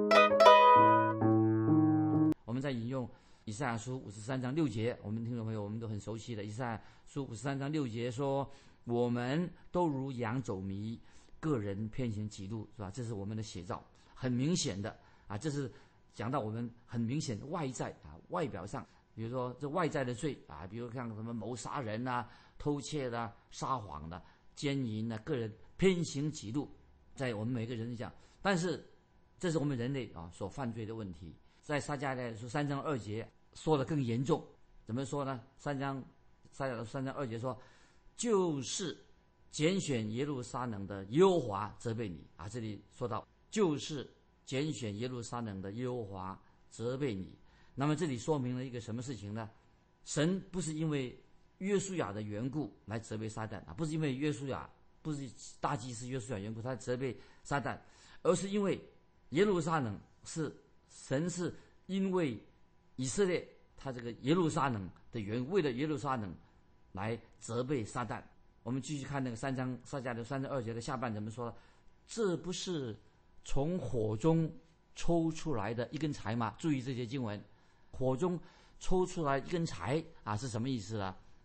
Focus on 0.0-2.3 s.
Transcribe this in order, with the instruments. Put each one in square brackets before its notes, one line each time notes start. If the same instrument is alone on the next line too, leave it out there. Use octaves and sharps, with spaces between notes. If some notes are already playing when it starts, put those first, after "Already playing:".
Already playing: [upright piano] G#3 D#4
[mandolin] E5
B4 D#5
[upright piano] C#5
[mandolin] E5
B4 D#5
[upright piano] A2
A2
D#3
D#3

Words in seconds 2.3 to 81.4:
我们在引用以赛亚书五十三章六节，我们听众朋友我们都很熟悉的。以赛亚书五十三章六节说：“我们都如羊走迷。”个人偏行己路是吧？这是我们的写照，很明显的啊。这是讲到我们很明显的外在啊，外表上，比如说这外在的罪啊，比如像什么谋杀人呐、偷窃的、撒谎的、奸淫的，个人偏行己路，在我们每个人讲。但是这是我们人类啊所犯罪的问题。在撒迦利亚书三章二节说的更严重，怎么说呢？三章撒迦利亚三章二节说，就是。拣选耶路撒冷的耶和华责备你啊！这里说到就是拣选耶路撒冷的耶和华责备你。那么这里说明了一个什么事情呢？神不是因为约书亚的缘故来责备撒旦啊，不是因为约书亚不是大祭司约书亚缘故他责备撒旦，而是因为耶路撒冷是神是因为以色列他这个耶路撒冷的缘故，为了耶路撒冷来责备撒旦。我们继续看那个三章撒迦的三十二节的下半怎么说？这不是从火中抽出来的一根柴吗？注意这些经文，火中抽出来一根柴啊，是什么意思呢？